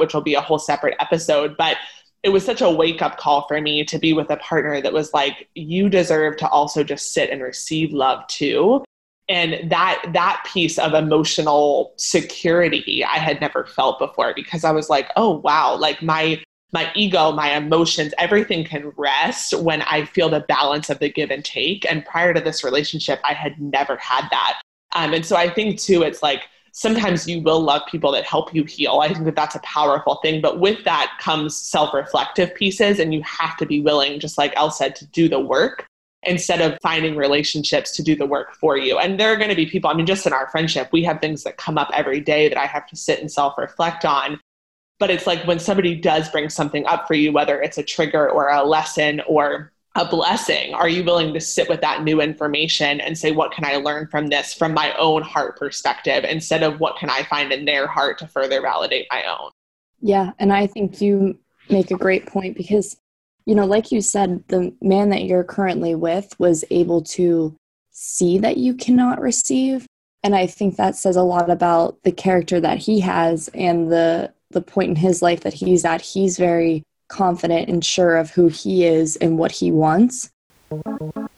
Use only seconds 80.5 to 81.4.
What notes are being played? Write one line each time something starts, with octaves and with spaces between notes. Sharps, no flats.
D#3
A3 C#4
D#3
A3 C#4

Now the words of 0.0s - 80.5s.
which will be a whole separate episode. But it was such a wake up call for me to be with a partner that was like, you deserve to also just sit and receive love too and that that piece of emotional security i had never felt before because i was like oh wow like my my ego my emotions everything can rest when i feel the balance of the give and take. And prior to this relationship i had never had that. Um, and so i think too it's like sometimes you will love people that help you heal. I think that that's a powerful thing. But with that comes self-reflective pieces and you have to be willing just like elle said to do the work instead of finding relationships to do the work for you. And there are going to be people, I mean, just in our friendship, we have things that come up every day that I have to sit and self reflect on. But it's like when somebody does bring something up for you, whether it's a trigger or a lesson or a blessing, are you willing to sit with that new information and say, what can I learn from this from my own heart perspective instead of what can I find in their heart to further validate my own? Yeah. And I think you make a great point because you know, like you said, the man that you're currently with was able to see that you cannot receive. And I think that says a lot about the character that he has and the the point in his life that he's at. He's very confident and sure of who he is and what he wants.